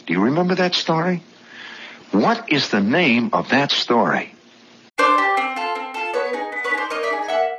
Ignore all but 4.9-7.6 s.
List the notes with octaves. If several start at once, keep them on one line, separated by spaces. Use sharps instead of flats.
D4 C5 D5
G4
C4
F4 A4
C4
F4 A4
B3 B4 C#5
D#4 G#4
B3
B4 C#5
D#4 G#4
C5 D5
A#3 C#5 D#5
D5 E5
D#4 G#4
A#3 E5 F#5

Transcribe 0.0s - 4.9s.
Do you remember that story? What is the name of that story?